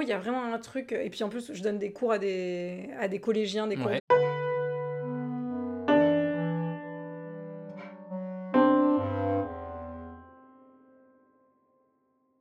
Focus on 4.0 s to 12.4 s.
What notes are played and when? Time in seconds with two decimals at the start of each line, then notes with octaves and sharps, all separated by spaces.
4.10 D3 B4
4.55 D3
5.00 B3
5.44 F#2
5.88 E3 D4
6.32 E3
6.77 E3
7.21 G3
7.66 F#3
8.10 F#3
8.53 C4 D4
8.98 G2
9.43 E2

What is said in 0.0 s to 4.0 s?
il y a vraiment un truc. Et puis en plus, je donne des cours à des, à des collégiens, des cours Ouais.